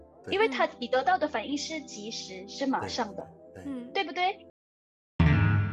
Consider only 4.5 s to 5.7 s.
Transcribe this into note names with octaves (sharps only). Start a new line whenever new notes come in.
E2
D3
G#2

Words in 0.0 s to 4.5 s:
因为他你得到的反应是及时，是马上的，嗯，对不对？